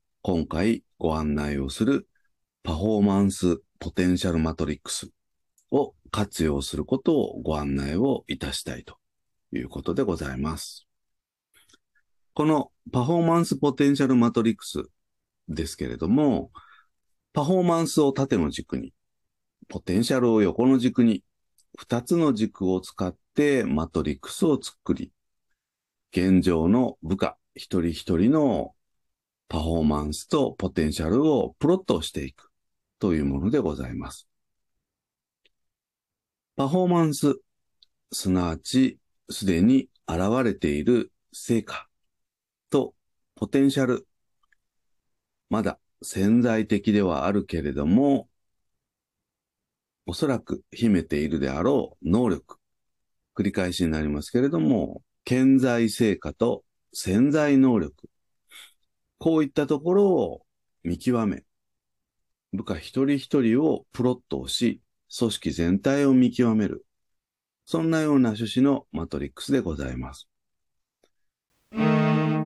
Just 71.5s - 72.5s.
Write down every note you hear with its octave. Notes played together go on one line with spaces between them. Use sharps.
D#3 A3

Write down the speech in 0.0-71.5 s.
今回ご案内をするパフォーマンスポテンシャルマトリックスを活用することをご案内をいたしたいということでございます。このパフォーマンスポテンシャルマトリックスですけれども、パフォーマンスを縦の軸に、ポテンシャルを横の軸に、二つの軸を使ってマトリックスを作り、現状の部下一人一人のパフォーマンスとポテンシャルをプロットしていくというものでございます。パフォーマンス、すなわちすでに現れている成果とポテンシャル、まだ潜在的ではあるけれども、おそらく秘めているであろう能力。繰り返しになりますけれども、顕在成果と潜在能力。こういったところを見極め、部下一人一人をプロットをし、組織全体を見極める。そんなような趣旨のマトリックスでございます。